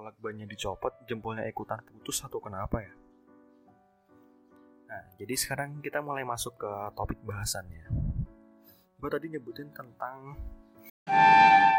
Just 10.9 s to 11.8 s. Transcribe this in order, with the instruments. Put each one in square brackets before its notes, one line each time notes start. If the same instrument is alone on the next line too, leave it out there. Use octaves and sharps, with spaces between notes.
[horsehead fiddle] G5 A5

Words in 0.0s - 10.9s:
lakbannya dicopot jempolnya ikutan putus atau kenapa ya. Nah, jadi sekarang kita mulai masuk ke topik bahasannya. Gue tadi nyebutin tentang